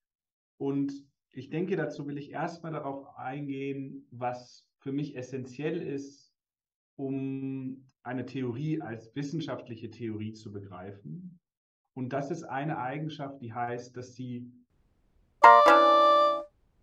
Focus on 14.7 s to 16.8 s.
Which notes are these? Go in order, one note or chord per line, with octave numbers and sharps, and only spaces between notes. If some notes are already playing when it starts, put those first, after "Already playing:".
A#3 D5 A#5 C6
E3 C#4 D4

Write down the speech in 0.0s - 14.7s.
Und ich denke, dazu will ich erstmal darauf eingehen, was für mich essentiell ist, um eine Theorie als wissenschaftliche Theorie zu begreifen. Und das ist eine Eigenschaft, die heißt, dass sie